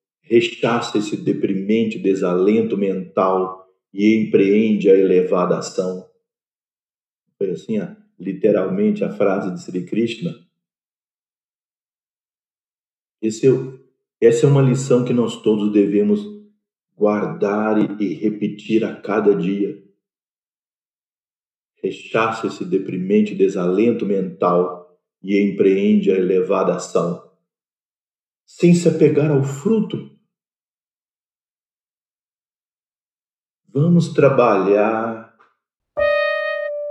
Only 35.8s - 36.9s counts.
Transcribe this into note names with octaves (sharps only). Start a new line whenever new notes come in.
D5 D#5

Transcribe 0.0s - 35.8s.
rechaça esse deprimente desalento mental e empreende a elevada ação foi assim, a, literalmente, a frase de Sri Krishna. Esse é, essa é uma lição que nós todos devemos guardar e repetir a cada dia. Rechaça esse deprimente desalento mental e empreende a elevada ação, sem se apegar ao fruto. Vamos trabalhar